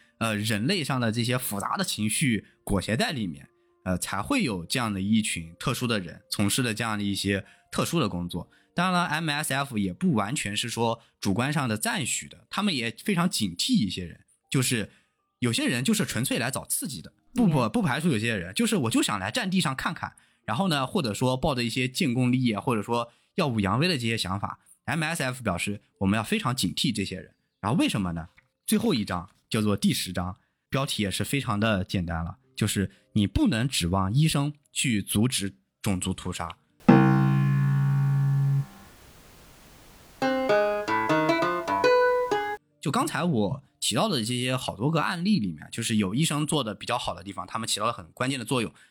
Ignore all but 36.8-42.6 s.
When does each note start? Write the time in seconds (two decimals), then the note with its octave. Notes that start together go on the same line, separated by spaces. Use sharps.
36.89 C2 C#3
40.22 C4
40.49 G#3
40.88 A2
41.09 D#3
41.29 E4
41.42 F3
41.68 G2
41.84 B4
42.31 G#4